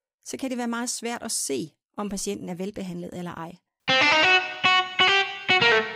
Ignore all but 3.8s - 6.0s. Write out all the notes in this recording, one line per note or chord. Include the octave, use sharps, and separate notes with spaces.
C4
D4
D#4
F#4
F#4
F#4
G4
F#4
A#3
A3